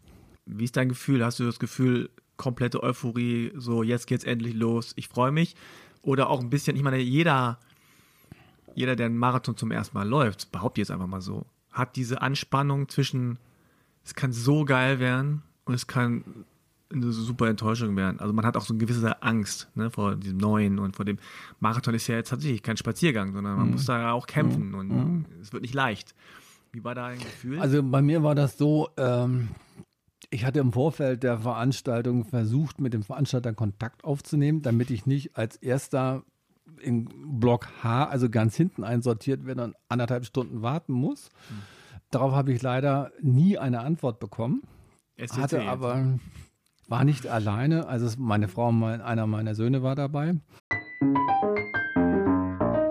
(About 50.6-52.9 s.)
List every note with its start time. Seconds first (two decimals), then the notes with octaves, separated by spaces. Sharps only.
50.71 B6
51.01 C#3
51.15 B5
51.28 G5
51.42 G#3
51.56 C7
51.74 G6
51.96 F2
52.13 G3
52.26 F#2
52.61 A#1
52.74 D#4